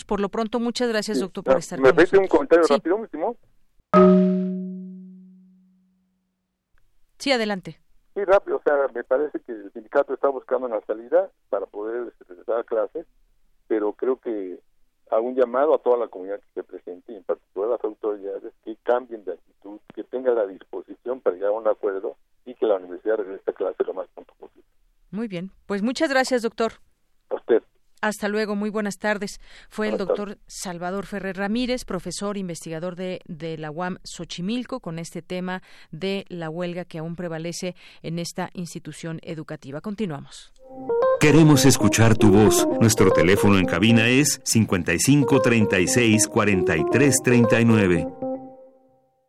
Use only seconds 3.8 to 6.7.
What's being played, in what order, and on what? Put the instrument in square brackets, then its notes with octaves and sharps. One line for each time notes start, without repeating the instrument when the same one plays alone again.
[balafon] F#3 F#4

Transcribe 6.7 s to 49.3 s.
Sí, adelante. Sí, rápido. O sea, me parece que el sindicato está buscando una salida para poder regresar a clases, pero creo que hago un llamado a toda la comunidad que se presente y en particular a las autoridades que cambien de actitud, que tengan la disposición para llegar a un acuerdo y que la universidad regrese a clase lo más pronto posible. Muy bien. Pues muchas gracias, doctor. A usted. Hasta luego, muy buenas tardes. Fue el doctor Salvador Ferrer Ramírez, profesor investigador de, de, la UAM Xochimilco, con este tema de la huelga que aún prevalece en esta institución educativa. Continuamos. Queremos escuchar tu voz. Nuestro teléfono en cabina es 55 36